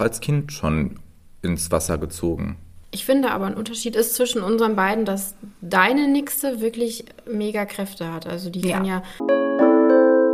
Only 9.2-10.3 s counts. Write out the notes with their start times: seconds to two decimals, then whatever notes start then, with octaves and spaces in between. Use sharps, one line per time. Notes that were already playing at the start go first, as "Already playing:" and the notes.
Already playing: A#3 C#4 E4 G#4
9.29 C#5
9.59 C4 E4 A4 D5
9.90 C5